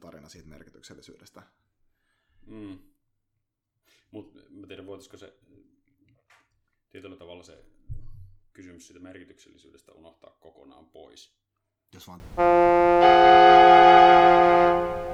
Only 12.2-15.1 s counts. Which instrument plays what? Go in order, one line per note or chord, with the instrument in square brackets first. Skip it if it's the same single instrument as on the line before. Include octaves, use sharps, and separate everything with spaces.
[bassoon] F3
[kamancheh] G#4 F#5